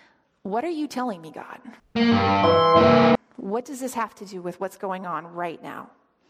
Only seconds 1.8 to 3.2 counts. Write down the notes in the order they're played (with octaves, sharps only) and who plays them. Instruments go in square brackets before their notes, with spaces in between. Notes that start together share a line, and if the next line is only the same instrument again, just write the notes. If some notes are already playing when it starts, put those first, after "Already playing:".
[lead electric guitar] A#3
G2
[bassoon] E3 [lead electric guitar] C6
[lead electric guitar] G2 A#3 [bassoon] E3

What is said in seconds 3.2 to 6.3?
What does this have to do with what's going on right now?